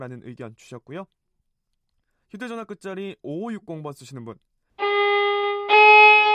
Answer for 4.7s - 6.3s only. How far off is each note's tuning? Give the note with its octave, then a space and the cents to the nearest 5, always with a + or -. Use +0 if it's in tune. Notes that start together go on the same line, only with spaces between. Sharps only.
G#4 -35
G#4 +35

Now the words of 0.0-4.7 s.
라는 의견 주셨고요. 휴대전화 끝자리 5560번 쓰시는 분.